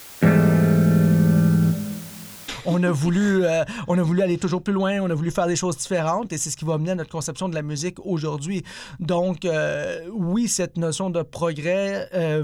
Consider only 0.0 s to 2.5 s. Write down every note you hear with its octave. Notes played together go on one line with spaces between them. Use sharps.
E2 G#2 G3 A3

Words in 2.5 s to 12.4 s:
On a, voulu, euh, on a voulu aller toujours plus loin, on a voulu faire des choses différentes et c'est ce qui va mener à notre conception de la musique aujourd'hui. Donc, euh, oui, cette notion de progrès